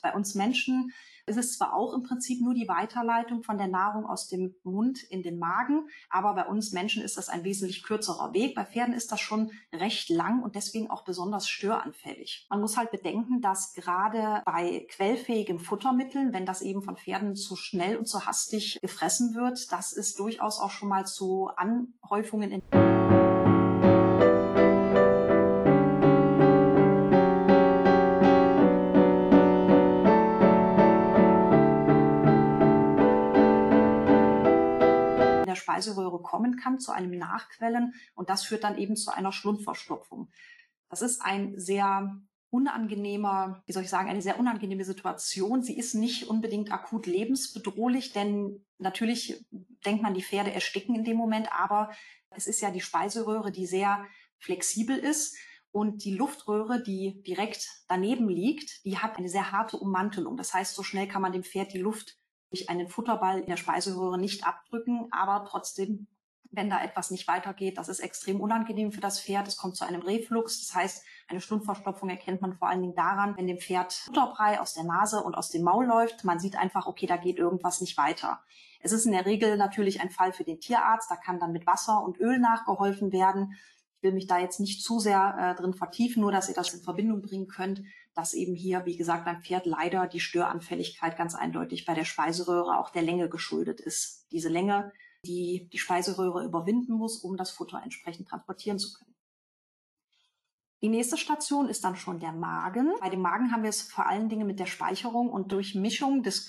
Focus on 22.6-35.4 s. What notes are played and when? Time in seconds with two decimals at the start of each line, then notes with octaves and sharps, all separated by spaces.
22.72 A2 F#3 C#4
23.09 A2 F#3 C#4
23.45 A2 F#3 C#4
23.82 A2 F#3 C#4
24.19 G3 B3 E4 B4 D5
24.55 G3 B3 E4 B4 D5
24.91 G3 B3 E4 B4 D5
25.28 G3 B3 E4 B4 D5
25.65 D3 G3 C#4 G4
26.02 D3 G3 C#4 G4
26.39 D3 G3 C#4 G4
26.75 D3 G3 C#4 G4
27.12 F#3 C#4 G4
27.48 F#3 C#4 G4
27.85 F#3 C#4 G4
28.21 F#3 C#4 G4
28.58 F#3 B3 D4
28.95 F#3 B3 D4
29.31 F#3 B3 D4
29.68 F#3 B3 D4
30.04 F#3 A3 E4 A4 D5
30.41 F#3 A3 E4 A4 D5
30.77 F#3 A3 E4 A4 D5
31.14 F#3 A3 E4 A4 D5
31.51 D3 A3 E4 G4
31.88 D3 A3 E4 G4
32.24 D3 A3 E4 G4
32.60 D3 A3 E4 G4
32.97 A3 D4 G4 B4
33.34 A3 D4 G4 B4
33.71 A3 D4 G4 B4
34.07 A3 D4 G4 B4
34.44 B3 E4 G4
34.80 B3 E4 G4
35.17 B3 E4 G4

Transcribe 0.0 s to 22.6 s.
Bei uns Menschen ist es zwar auch im Prinzip nur die Weiterleitung von der Nahrung aus dem Mund in den Magen, aber bei uns Menschen ist das ein wesentlich kürzerer Weg. Bei Pferden ist das schon recht lang und deswegen auch besonders störanfällig. Man muss halt bedenken, dass gerade bei quellfähigen Futtermitteln, wenn das eben von Pferden zu schnell und zu hastig gefressen wird, dass es durchaus auch schon mal zu Anhäufungen in